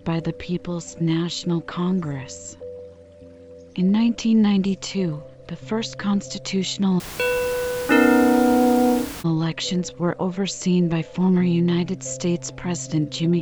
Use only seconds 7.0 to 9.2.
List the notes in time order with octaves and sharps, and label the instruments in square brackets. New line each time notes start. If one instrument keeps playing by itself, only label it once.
[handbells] B4
[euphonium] B3 [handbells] C#4 D#4 A#4